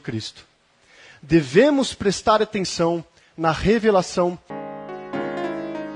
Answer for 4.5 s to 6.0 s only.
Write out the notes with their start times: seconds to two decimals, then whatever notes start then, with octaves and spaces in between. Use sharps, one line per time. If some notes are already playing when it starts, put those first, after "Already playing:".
Already playing: D#3 G#3 C#4
4.89 F#4
5.13 D#3 G#3 C#4 F4
5.37 F4
5.44 E4
5.75 D#4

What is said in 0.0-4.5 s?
Cristo. Devemos prestar atenção na revelação